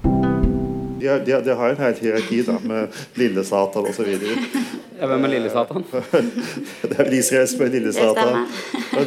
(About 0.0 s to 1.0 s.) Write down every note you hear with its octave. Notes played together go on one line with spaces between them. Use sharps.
C3 E3 G3 C4
B3
B3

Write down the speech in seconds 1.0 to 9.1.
De, de, de, har en hel hierarki da, med lille satan osv. Ja, hvem er lille satan? det er vel Israel som er lille satan. Og